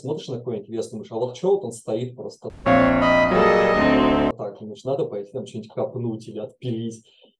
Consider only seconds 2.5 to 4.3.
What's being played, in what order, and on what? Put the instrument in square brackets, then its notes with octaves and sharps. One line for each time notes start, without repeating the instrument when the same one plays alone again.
[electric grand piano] A#1 C4 F5 [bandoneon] C#5
[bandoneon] D#5 B5
[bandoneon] A#2 G3 [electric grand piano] F#3 [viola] G#4 A4 [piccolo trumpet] D#5
[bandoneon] D2 [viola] C4 D#4